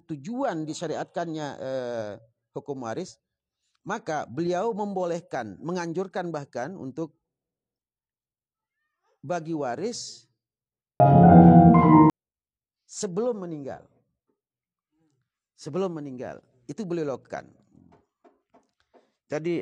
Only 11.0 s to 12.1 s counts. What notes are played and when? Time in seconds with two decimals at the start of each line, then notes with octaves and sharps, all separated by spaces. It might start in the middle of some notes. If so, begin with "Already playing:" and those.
Already playing: C#3 D#5 F5
11.11 F2
11.23 F#5
11.29 E2 F5 G5
11.47 E2
11.65 A#3
11.74 C6
11.83 D#3 B5
11.92 A#5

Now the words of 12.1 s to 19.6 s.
sebelum meninggal. Sebelum meninggal, itu beliau lakukan. Jadi